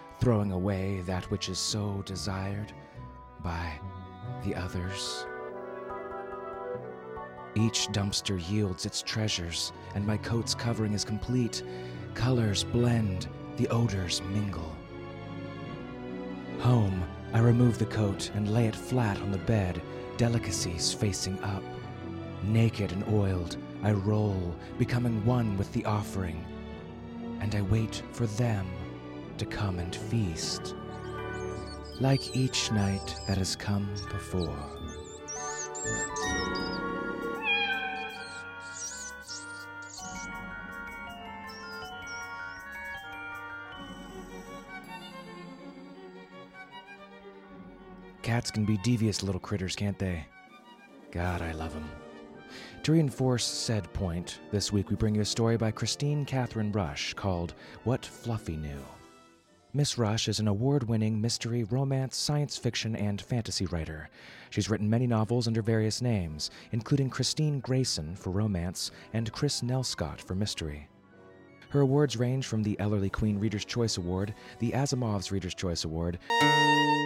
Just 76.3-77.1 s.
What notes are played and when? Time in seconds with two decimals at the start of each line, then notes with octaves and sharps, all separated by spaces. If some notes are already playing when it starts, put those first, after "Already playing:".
Already playing: A#3 A#5
76.40 D3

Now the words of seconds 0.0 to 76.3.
throwing away that which is so desired by the others. Each dumpster yields its treasures, and my coat's covering is complete. Colors blend, the odors mingle. Home, I remove the coat and lay it flat on the bed, delicacies facing up. Naked and oiled, I roll, becoming one with the offering, and I wait for them to come and feast. Like each night that has come before. Cats can be devious little critters, can't they? God, I love them. To reinforce said point, this week we bring you a story by Kristine Kathryn Rusch called What Fluffy Knew. Miss Rusch is an award winning mystery, romance, science fiction, and fantasy writer. She's written many novels under various names, including Kristine Grayson for romance and Kris Nelscott for mystery. Her awards range from the Ellery Queen Reader's Choice Award, the Asimov's Reader's Choice Award,